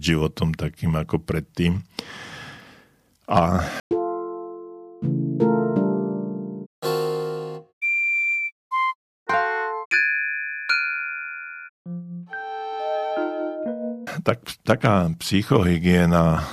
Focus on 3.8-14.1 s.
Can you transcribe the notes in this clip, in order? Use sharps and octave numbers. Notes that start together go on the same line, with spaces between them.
F4 A4
C#3 E3 A3
A3 F4 A4 A#4
G3 D4
D#3 A#3 C4 F4 F#4 A5
D7
C6
F#4 A4 F5 G5 C6
F#6 G#6 A6 D7 D#7
F6 F#6 D7 D#7
F3
A4 G5 G6
D#5
D#4 F4 F6
A#3 B4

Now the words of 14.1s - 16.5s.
tak, taká psychohygiena